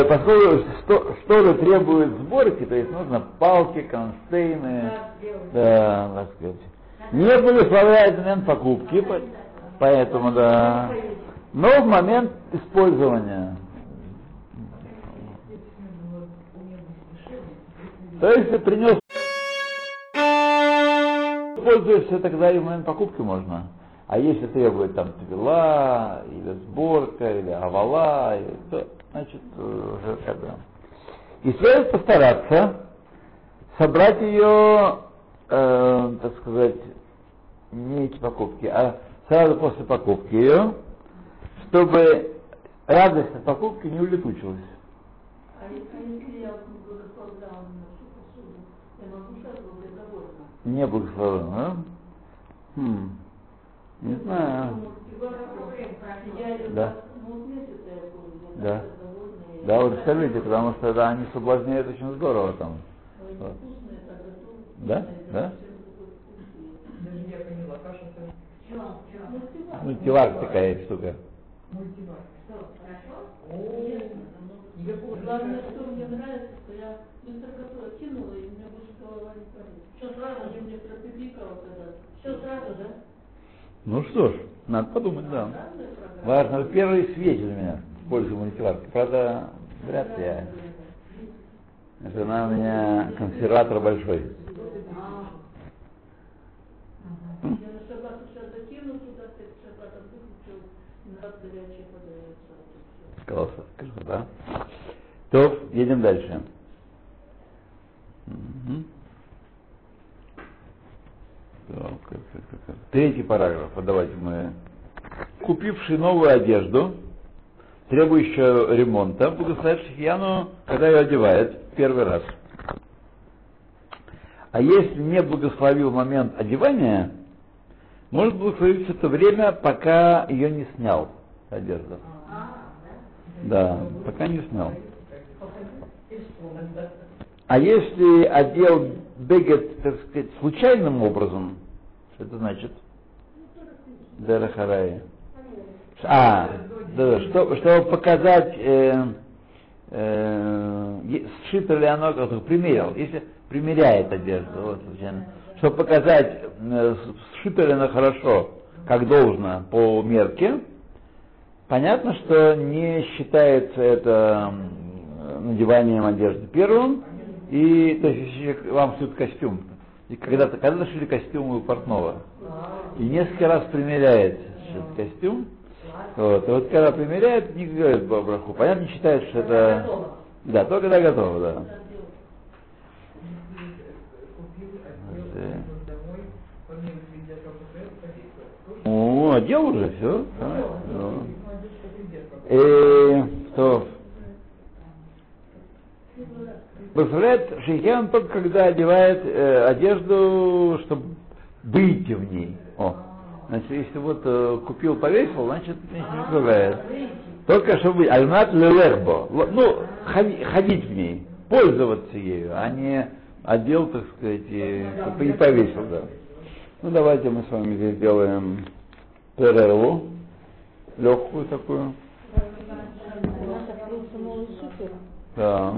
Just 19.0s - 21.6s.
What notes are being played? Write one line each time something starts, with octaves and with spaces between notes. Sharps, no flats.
C#5
D4